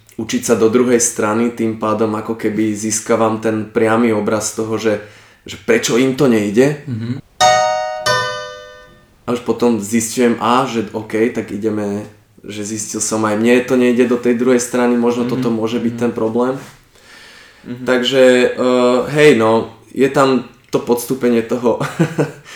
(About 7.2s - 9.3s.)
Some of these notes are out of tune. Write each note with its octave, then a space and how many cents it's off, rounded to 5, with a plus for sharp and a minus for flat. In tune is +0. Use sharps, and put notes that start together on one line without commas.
D#5 +0 F#5 +0 A#5 +0
B4 +30 D5 +40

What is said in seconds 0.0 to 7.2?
učiť sa do druhej strany, tým pádom ako keby získavam ten priamy obraz toho, že, že prečo im to nejde mm-hmm.